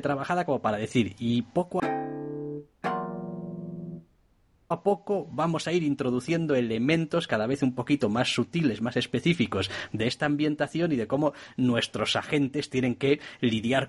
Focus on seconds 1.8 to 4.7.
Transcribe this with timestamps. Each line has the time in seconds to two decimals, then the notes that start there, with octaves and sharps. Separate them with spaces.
1.82 D3 C4 E4 A4 D#5 G5
2.84 E2 A#2 F#3 A#4 F#5 C6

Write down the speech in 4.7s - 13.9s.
a poco vamos a ir introduciendo elementos cada vez un poquito más sutiles, más específicos de esta ambientación y de cómo nuestros agentes tienen que lidiar